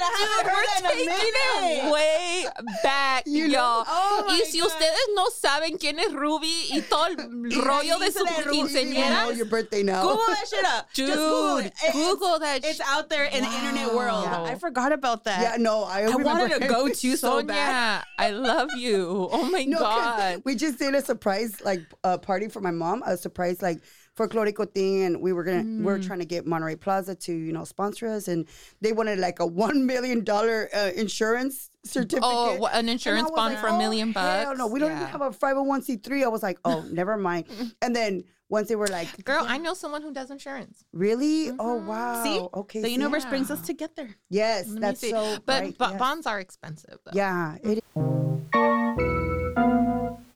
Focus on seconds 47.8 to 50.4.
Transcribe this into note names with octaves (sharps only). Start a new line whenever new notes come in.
C3 D#3
A#3 D5 A5 C#6 A#6
B1 E2 B4 E6 C#7
A1 A#3 B3 F5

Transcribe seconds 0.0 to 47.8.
I haven't heard that in a Taking it way back, you y'all. Oh my y si God. ustedes no saben quién es Ruby y todo el rollo de su dice de You know quinceañera, your birthday now. Google that shit up. dude, Just Google it. It's- Google that It's shit. out there in the internet world. Wow. I forgot about that. Yeah, no, I, I wanted to go to so Sonia, bad. I love you. Oh my No, 'cause God. we just did a surprise like uh, party for my mom, a surprise like folklorico thing, and we were gonna we Mm. were trying to get Monterey Plaza to you know sponsor us, and they wanted like a one million dollar uh, insurance certificate. Oh, an insurance bond like, for a "Oh, million Hell bucks? no, we don't Yeah. even have a five hundred one c three. I was like, oh, never mind. And then once they were like, Girl, I know someone who does insurance. really? Mm-hmm. Oh wow. See? okay. The see? universe brings us together. Yes, Let me that's so. but right, bo- yes. bonds are expensive. Though. Yeah, it mm-hmm.